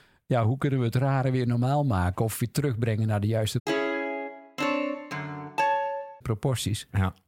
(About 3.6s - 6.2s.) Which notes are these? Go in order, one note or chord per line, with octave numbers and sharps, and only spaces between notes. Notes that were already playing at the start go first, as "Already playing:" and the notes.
C#4 E4 G#4
C4 D4 C#5
F#2 D3
C#5 A5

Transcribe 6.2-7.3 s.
proporties. Ja.